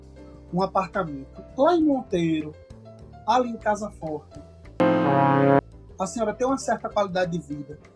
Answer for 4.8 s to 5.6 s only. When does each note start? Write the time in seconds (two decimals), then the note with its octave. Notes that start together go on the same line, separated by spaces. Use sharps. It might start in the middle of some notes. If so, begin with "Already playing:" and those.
Already playing: A2 F3 C4 D#4
5.04 C#3